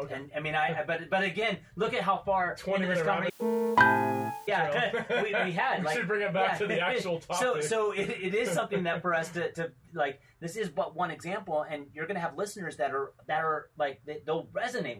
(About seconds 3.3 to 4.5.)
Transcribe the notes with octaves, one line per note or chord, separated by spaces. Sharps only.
A3 A#4
A2 C3 G#5 B5 G6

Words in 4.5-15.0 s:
rabbit conver- yeah, we, we had. We like, should bring it back yeah. to the actual So topic. so it, it is something that for us to, to like this is but one example, and you're going to have listeners that are that are like they, they'll resonate